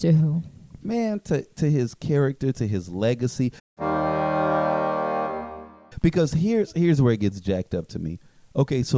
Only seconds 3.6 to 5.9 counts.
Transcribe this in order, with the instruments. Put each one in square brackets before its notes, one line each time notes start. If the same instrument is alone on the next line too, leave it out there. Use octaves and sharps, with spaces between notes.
[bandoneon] D#2 D#3 G3 A#3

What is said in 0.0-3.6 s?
to who? man to to his character to his legacy